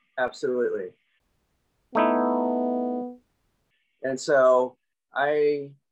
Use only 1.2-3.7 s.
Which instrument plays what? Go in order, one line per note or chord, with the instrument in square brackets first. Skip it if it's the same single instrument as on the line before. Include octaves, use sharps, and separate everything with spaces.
[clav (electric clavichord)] A3 D#4 E4 [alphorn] B3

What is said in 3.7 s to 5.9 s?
And so I